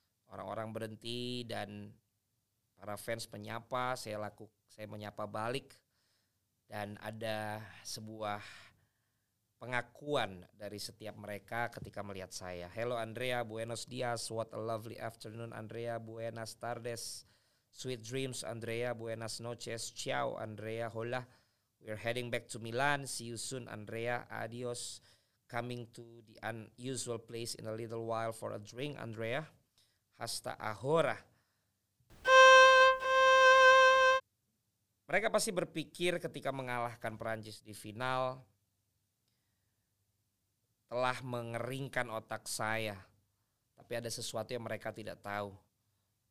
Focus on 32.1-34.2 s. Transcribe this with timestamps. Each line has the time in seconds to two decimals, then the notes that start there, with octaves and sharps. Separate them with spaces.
32.28 C5
33.06 C5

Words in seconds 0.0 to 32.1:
orang-orang berhenti dan para fans menyapa, saya laku saya menyapa balik dan ada sebuah pengakuan dari setiap mereka ketika melihat saya. Hello Andrea, buenos dias, what a lovely afternoon Andrea, buenas tardes, sweet dreams Andrea, buenas noches, ciao Andrea, hola. We're heading back to Milan, see you soon Andrea, adios. Coming to the unusual place in a little while for a drink Andrea. Hasta ahora.